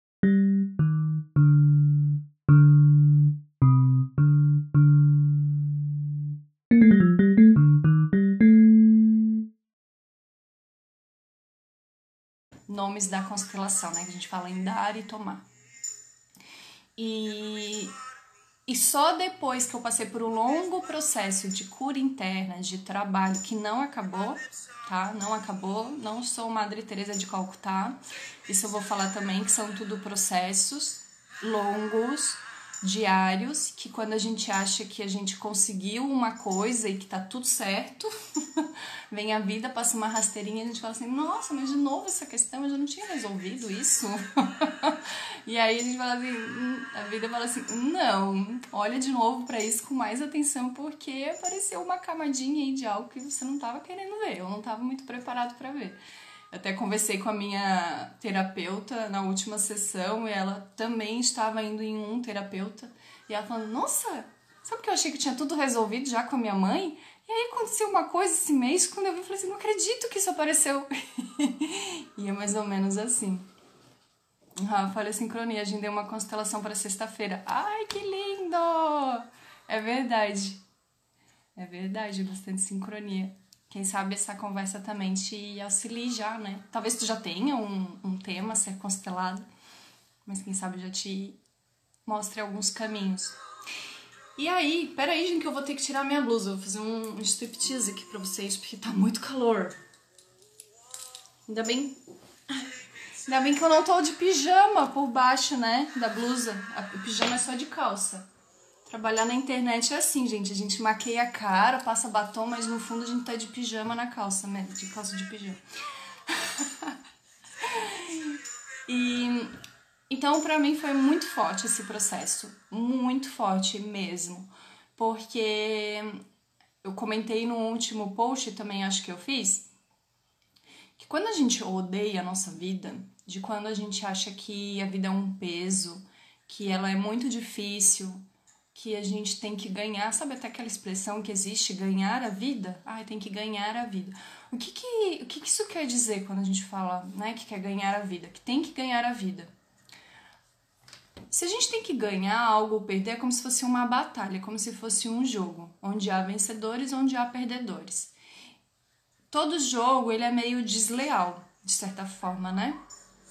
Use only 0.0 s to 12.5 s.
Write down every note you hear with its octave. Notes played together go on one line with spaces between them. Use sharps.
G3
D#3
D3
D3
C3
D3
D3
A#3
A3
G3
F3
G3
A3
D3
D#3
G3
A3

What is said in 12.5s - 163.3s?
nomes da constelação, né, que a gente fala em dar e tomar. E e só depois que eu passei por um longo processo de cura interna, de trabalho que não acabou, tá? Não acabou. Não sou Madre Teresa de Calcutá. Isso eu vou falar também que são tudo processos longos, diários, que quando a gente acha que a gente conseguiu uma coisa e que tá tudo certo, vem a vida, passa uma rasteirinha e a gente fala assim: "Nossa, mas de novo essa questão, eu já não tinha resolvido isso". e aí a gente fala assim, hum", a vida fala assim: "Não, olha de novo para isso com mais atenção porque apareceu uma camadinha aí de algo que você não tava querendo ver, eu não tava muito preparado para ver". Até conversei com a minha terapeuta na última sessão e ela também estava indo em um terapeuta e ela falando: Nossa, sabe que eu achei que tinha tudo resolvido já com a minha mãe? E aí aconteceu uma coisa esse mês, quando eu vi, eu falei assim: Não acredito que isso apareceu. e é mais ou menos assim. Rafa, olha a sincronia, a gente deu uma constelação para sexta-feira. Ai, que lindo! É verdade. É verdade, bastante sincronia. Quem sabe essa conversa também te auxilie já, né? Talvez tu já tenha um, um tema a ser constelado, mas quem sabe já te mostre alguns caminhos. E aí, peraí, gente, que eu vou ter que tirar minha blusa. Vou fazer um striptease aqui pra vocês, porque tá muito calor. Ainda bem. Ainda bem que eu não tô de pijama por baixo, né? Da blusa. O pijama é só de calça. Trabalhar na internet é assim, gente. A gente maqueia a cara, passa batom, mas no fundo a gente tá de pijama na calça, né? De calça de pijama. e então, para mim foi muito forte esse processo, muito forte mesmo, porque eu comentei no último post também, acho que eu fiz, que quando a gente odeia a nossa vida, de quando a gente acha que a vida é um peso, que ela é muito difícil, que a gente tem que ganhar, sabe até aquela expressão que existe, ganhar a vida? Ai, tem que ganhar a vida. O que que, o que que isso quer dizer quando a gente fala né, que quer ganhar a vida? Que tem que ganhar a vida. Se a gente tem que ganhar algo ou perder, é como se fosse uma batalha, como se fosse um jogo, onde há vencedores, onde há perdedores. Todo jogo ele é meio desleal, de certa forma, né?